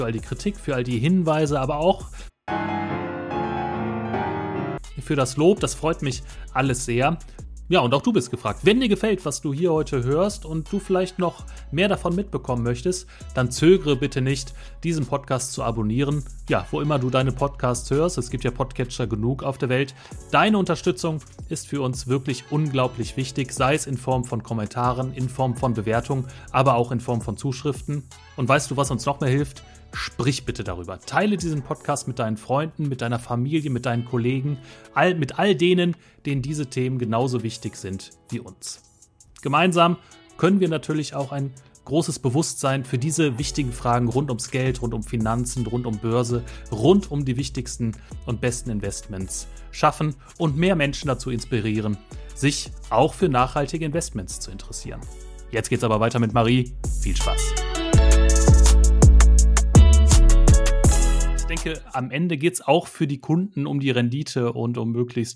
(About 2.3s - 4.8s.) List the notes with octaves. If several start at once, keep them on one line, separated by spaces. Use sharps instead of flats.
G2 E3 G#3 F#5 G#5
F#5 G#5
F2 D3 F3
E2 C#3 F3 A3 G#5
G5
F#5 G#5
A2 F3 A#3
G5
F#2 D#3 G3 F#5 G#5
C#3 E3 G3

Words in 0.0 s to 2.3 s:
all die Kritik, für all die Hinweise, aber auch